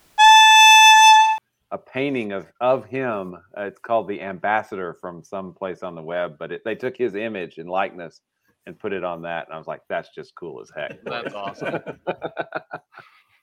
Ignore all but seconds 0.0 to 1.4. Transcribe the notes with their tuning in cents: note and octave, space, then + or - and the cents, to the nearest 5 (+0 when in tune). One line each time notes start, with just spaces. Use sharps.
A5 -10